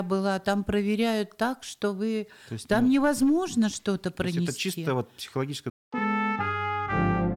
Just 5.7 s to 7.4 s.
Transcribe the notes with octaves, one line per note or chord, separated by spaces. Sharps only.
G#3 B3 A4
G2 G#4 G#5 F6
G#1 D3 F3 G4